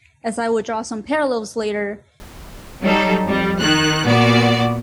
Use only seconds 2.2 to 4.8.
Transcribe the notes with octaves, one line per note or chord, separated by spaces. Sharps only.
F#3 G3 D#4 A4
F2 G3
D#3 F#6
A#2 B3 F#4 D5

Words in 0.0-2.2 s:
as I would draw some parallels later,